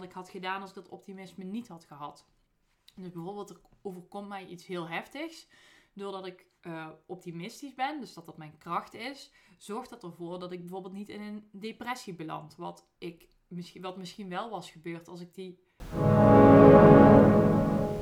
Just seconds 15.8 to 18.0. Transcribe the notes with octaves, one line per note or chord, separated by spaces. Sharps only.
F#1 A2 D3 E3 G#3 C#4